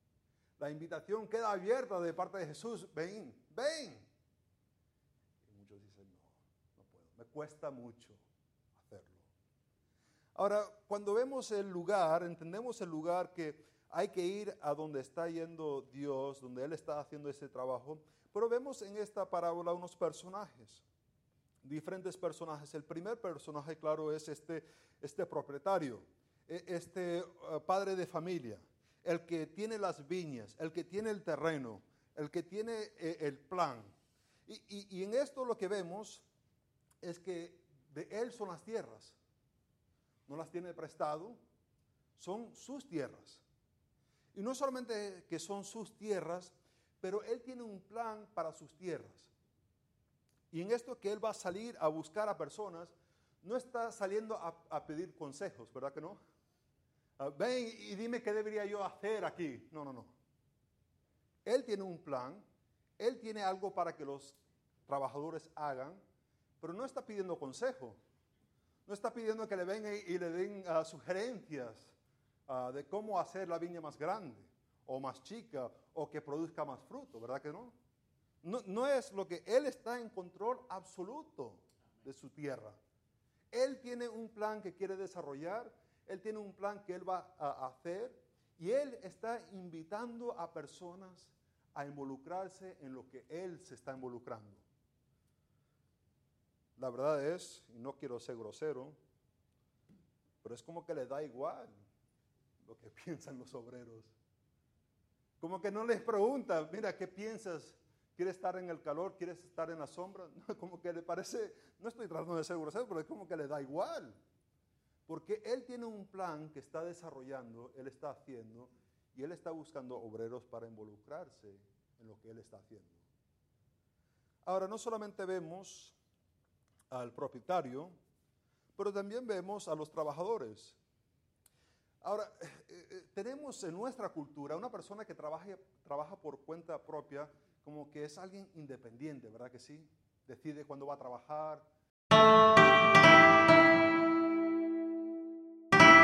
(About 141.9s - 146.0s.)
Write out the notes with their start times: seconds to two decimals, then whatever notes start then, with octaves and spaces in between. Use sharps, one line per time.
142.11 A3
142.57 G4
142.95 G4
143.03 E4
143.48 E4
145.72 G4
145.80 E4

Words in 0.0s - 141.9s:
La invitación queda abierta de parte de Jesús. Ven, ven. Y muchos dicen, no, no puedo. Me cuesta mucho hacerlo. Ahora, cuando vemos el lugar, entendemos el lugar que hay que ir a donde está yendo Dios, donde Él está haciendo ese trabajo. Pero vemos en esta parábola unos personajes, diferentes personajes. El primer personaje, claro, es este, este propietario, e, este eh, padre de familia el que tiene las viñas, el que tiene el terreno, el que tiene eh, el plan. Y, en esto lo que vemos es que de él son las tierras. No las tiene prestado, son sus tierras. Y no solamente que son sus tierras, pero él tiene un plan para sus tierras. Y en esto que él va a salir a buscar a personas, no está saliendo a pedir consejos, ¿verdad que no? Ah, ven y dime qué debería yo hacer aquí. No, no, no. Él tiene un plan, él tiene algo para que los trabajadores hagan, pero no está pidiendo consejo. No está pidiendo que le vengan y le den ah, sugerencias ah, de cómo hacer la viña más grande o más chica o que produzca más fruto, ¿verdad que no? No, no es lo que Él está en control absoluto de su tierra. Él tiene un plan que quiere desarrollar él tiene un plan que Él va a hacer y Él está invitando a personas a involucrarse en lo que Él se está involucrando. La verdad es, y no quiero ser grosero, pero es como que le da igual lo que piensan los obreros. Como que no les pregunta, mira, ¿qué piensas? ¿Quieres estar en el calor? ¿Quieres estar en la sombra? como que le parece, no estoy tratando de ser grosero, pero es como que le da igual. Porque Él tiene un plan que está desarrollando, Él está haciendo, y Él está buscando obreros para involucrarse en lo que Él está haciendo. Ahora, no solamente vemos al propietario, pero también vemos a los trabajadores. Ahora, eh, eh, tenemos en nuestra cultura una persona que trabaja, trabaja por cuenta propia, como que es alguien independiente, ¿verdad que sí? Decide cuándo va a trabajar,